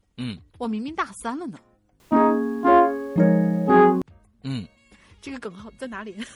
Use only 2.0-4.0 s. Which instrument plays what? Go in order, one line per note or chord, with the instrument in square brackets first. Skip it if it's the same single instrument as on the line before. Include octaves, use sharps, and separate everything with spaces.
[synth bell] A#3 C#4 G#4 [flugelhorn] D#4
[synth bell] C#4 G#4 C#5 [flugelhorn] F4
[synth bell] F3 G#3 D#4 A#4 C#5
[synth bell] F#3 C4 F#4 [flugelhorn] G#4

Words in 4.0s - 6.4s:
嗯，这个梗号在哪里？